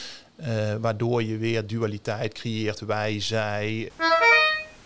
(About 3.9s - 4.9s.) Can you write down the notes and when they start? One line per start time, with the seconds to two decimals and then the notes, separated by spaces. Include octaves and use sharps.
4.01 E4
4.11 E5
4.21 A#4
4.31 D#5